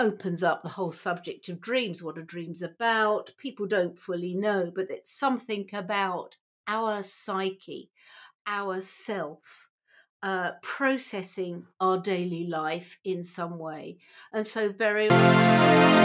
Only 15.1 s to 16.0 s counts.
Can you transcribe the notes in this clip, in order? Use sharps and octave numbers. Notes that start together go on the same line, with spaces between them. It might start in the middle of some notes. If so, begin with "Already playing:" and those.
Already playing: C3 F3 A3 F4 F5
D#4 D#5